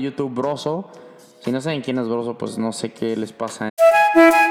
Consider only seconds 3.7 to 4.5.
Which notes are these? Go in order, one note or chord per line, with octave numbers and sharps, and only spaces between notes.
E5
G#5
E4
G#5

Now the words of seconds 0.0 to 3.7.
YouTube Broso. Si no saben quién es Broso, pues no sé qué les pasa